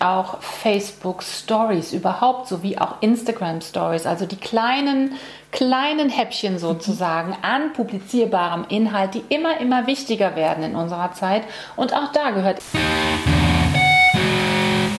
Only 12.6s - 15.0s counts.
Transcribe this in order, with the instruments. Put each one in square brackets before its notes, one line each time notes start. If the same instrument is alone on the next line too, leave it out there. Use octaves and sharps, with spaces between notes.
[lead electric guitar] D#4 G4
E2 D3
F#5
G#3 F#4